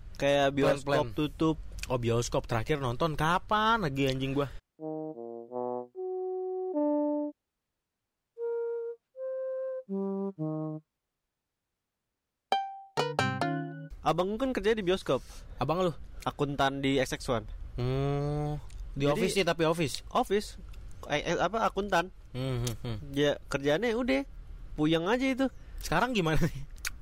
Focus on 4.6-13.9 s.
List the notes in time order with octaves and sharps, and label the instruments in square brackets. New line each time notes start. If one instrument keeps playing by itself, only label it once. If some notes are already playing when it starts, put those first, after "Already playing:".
[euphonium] D#3
A#2
B2
F#4
D4
[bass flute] A#4
C5
G3
D#3
[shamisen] G5
[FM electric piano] D3 [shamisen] A#4 B4
[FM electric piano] G#2 C3 G3 [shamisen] C4
[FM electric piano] D#3 C#4 F#6 [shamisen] F4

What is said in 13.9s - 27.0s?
Abang kan kerja di bioskop. Abang lu? Akuntan di XX1. Hmm. Di Jadi- office sih tapi office. Office. Eh, eh, apa akuntan? Hmm, hmm, hmm. Ya kerjaannya udah puyeng aja itu. Sekarang gimana nih?